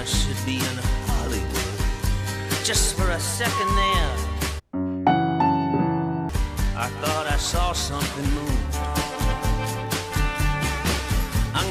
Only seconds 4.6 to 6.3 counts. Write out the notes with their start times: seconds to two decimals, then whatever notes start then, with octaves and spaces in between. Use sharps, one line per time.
4.73 F#2
5.07 C#3 E3 F#5
5.40 F#2 A5
5.74 C#3
5.79 E3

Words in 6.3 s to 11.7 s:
I thought I saw something move. I'm